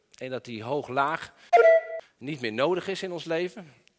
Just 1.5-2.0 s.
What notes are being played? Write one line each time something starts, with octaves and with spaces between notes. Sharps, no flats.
F5
A#4
E5